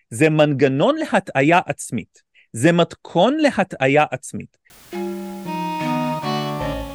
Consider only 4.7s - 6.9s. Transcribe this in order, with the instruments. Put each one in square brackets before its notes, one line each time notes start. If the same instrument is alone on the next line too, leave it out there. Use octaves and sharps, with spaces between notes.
[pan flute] G3 [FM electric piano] F4 G#5
[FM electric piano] F3 [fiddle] D#4
[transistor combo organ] D#3 [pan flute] B3
[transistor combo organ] D3 [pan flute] A3 [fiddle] F#4
[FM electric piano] A1 C5 A5 [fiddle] C#4 [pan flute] D#5